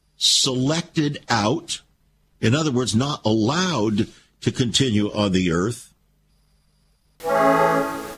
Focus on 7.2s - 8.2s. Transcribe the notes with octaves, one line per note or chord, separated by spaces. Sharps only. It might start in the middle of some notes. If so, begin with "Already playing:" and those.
E3 A3 C#4 G#4